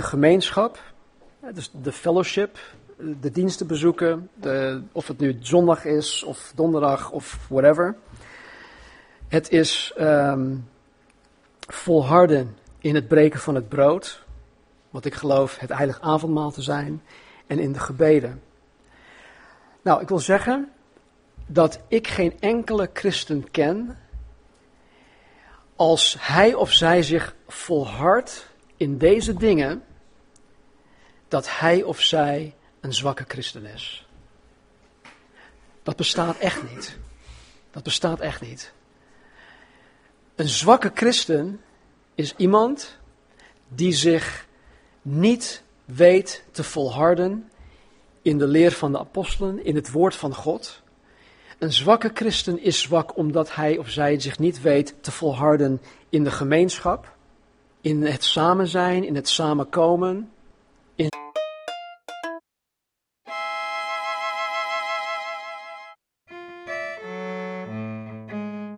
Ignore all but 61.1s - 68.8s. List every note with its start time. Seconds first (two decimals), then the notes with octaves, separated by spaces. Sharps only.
61.13 D3
61.36 D#5
61.68 F5
62.08 F5
62.23 E4
63.29 E5 G#5 C6
66.29 F4
66.68 D5 E5
67.01 F#3 A4
67.70 A2
68.28 G#3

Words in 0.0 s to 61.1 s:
gemeenschap, dus de fellowship, de diensten bezoeken, de, of het nu zondag is of donderdag of whatever. Het is um, volharden in het breken van het brood, wat ik geloof het heilig avondmaal te zijn, en in de gebeden. Nou, ik wil zeggen, dat ik geen enkele christen ken als hij of zij zich volhardt in deze dingen, dat hij of zij een zwakke christen is. Dat bestaat echt niet. Dat bestaat echt niet. Een zwakke christen is iemand die zich niet weet te volharden in de leer van de apostelen, in het woord van God. Een zwakke christen is zwak omdat hij of zij zich niet weet te volharden in de gemeenschap, in het samen zijn, in het samenkomen, in